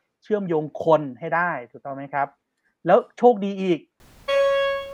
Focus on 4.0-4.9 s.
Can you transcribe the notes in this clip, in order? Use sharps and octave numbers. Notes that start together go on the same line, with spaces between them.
C#5